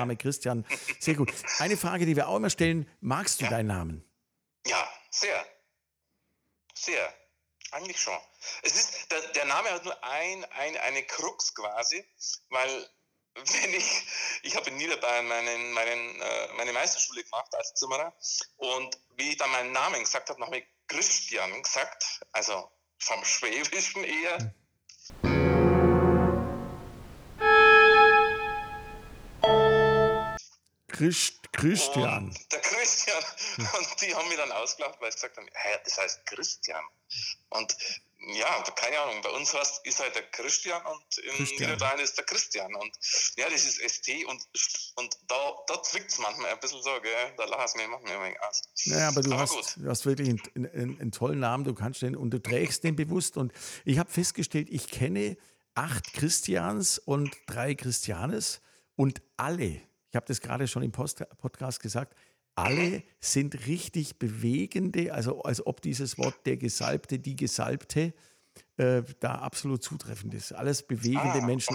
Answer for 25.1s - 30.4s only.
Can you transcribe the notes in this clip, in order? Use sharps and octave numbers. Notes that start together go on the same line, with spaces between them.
E2 A#2 C#3 F3 F#3
A4 G#5
C#2 A4 E5 A5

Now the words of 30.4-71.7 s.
Christ, Christian. Und der Christian. Und die haben mich dann ausgelacht, weil ich gesagt habe, hä, das heißt Christian. Und ja, keine Ahnung, bei uns heißt, ist halt der Christian und in Christian. Niederrhein ist der Christian. Und ja, das ist ST und, und da, da zwickt es manchmal ein bisschen so, gell? Da lachen es mir manchmal ein wenig aus. Naja, aber du, Aber hast, du hast wirklich einen, einen, einen tollen Namen, du kannst den und du trägst den bewusst. Und ich habe festgestellt, ich kenne acht Christians und drei Christianes und alle, ich habe das gerade schon im Post Podcast gesagt, alle sind richtig bewegende, also als ob dieses Wort der Gesalbte, die Gesalbte, äh, da absolut zutreffend ist. Alles bewegende Ah, Menschen.